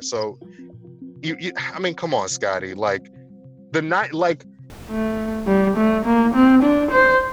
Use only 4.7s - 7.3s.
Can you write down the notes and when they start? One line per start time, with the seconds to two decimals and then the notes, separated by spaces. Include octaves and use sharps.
4.91 A3
5.47 G3
5.77 A3
6.05 A#3
6.34 C4
6.63 D4
6.92 C5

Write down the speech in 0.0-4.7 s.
So, you, you I mean, come on, Scottie. Like the night, like